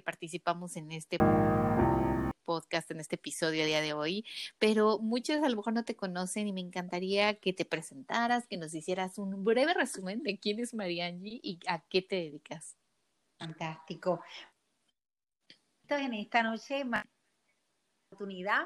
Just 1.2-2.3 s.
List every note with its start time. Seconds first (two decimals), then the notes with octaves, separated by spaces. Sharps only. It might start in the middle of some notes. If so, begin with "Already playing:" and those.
Already playing: A#1 G#2 D#3 A#3 D#4
1.77 C2 C3 F3